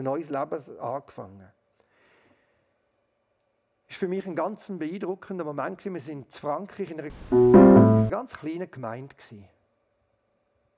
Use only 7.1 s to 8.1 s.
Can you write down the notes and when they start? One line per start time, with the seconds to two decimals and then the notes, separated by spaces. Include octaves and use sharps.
7.32 B2
7.54 G3 C4 F4
7.75 A2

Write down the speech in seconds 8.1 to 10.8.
ganz kleinen Gemeinde.